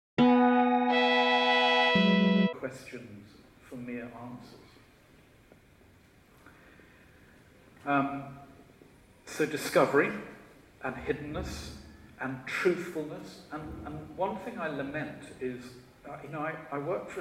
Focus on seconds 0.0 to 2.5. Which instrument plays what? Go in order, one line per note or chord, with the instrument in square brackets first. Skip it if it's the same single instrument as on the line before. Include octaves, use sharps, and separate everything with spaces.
[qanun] B3 [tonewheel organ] F#5 G#5 A#6
[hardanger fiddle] B4 E5
[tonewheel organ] F#3 G#3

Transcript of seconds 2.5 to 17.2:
questions for mere answers. Um, so discovery and hiddenness and truthfulness. And, and one thing I lament is, uh, you know, I, I work for